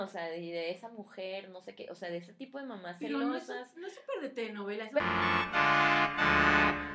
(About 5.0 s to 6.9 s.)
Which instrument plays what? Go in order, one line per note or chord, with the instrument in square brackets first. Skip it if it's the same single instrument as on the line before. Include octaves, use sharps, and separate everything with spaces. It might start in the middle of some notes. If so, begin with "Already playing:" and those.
Already playing: [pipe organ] F#2 F3 A3 D4
A5 C#6
D3 G#3 D4 F4 F#5 A5
D2 D3 F3 G#3 F#5 A5